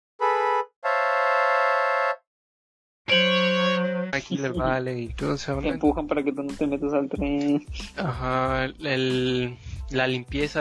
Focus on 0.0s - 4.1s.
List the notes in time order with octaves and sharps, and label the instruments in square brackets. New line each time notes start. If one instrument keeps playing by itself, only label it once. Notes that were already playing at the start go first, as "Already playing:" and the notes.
[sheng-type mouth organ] G#4 A4 B4 B5
C5 C#5 E5 F5 A5
[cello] F#3 [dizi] C5 [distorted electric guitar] C#5 [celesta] D7 F#7